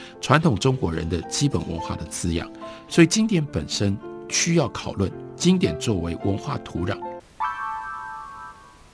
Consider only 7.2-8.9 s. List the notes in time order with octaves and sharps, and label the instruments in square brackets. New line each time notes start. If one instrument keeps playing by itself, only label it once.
[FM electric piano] A5 B5 C#6 D6 E6 G6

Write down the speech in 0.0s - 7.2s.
传统中国人的基本文化的滋养，所以经典本身需要讨论，经典作为文化土壤